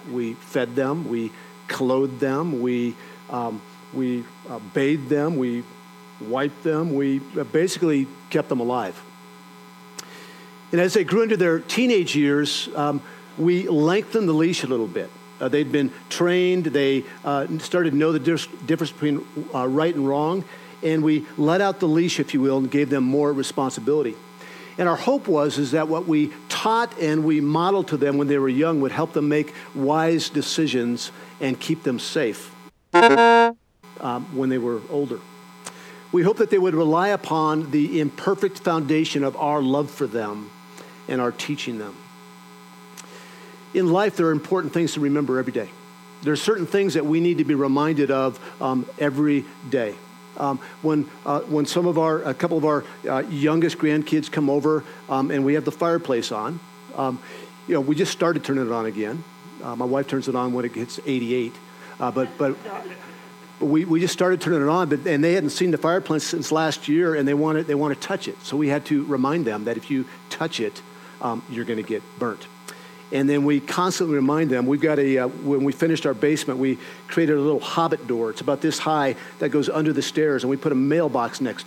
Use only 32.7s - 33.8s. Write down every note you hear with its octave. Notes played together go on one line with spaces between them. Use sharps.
F3
A#3
C#3
A#3